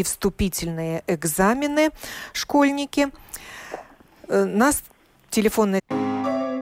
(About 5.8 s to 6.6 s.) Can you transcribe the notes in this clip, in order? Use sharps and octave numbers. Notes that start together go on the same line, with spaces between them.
G#2 C#3 C4
C#5 E5 D6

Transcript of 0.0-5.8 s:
вступительные экзамены школьники. Э, нас телефонной